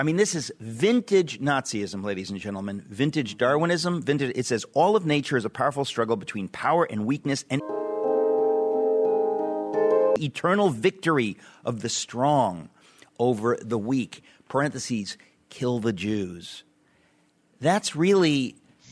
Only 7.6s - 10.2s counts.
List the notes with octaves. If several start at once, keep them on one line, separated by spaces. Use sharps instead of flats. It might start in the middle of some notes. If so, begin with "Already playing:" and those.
Already playing: D#4 C5
A3 G#4
C4 D#4
A3
C4 D#4
G#3
D#4
G#3 A4
C5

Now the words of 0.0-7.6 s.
I mean, this is vintage Nazism, ladies and gentlemen. Vintage Darwinism. Vintage, it says all of nature is a powerful struggle between power and weakness and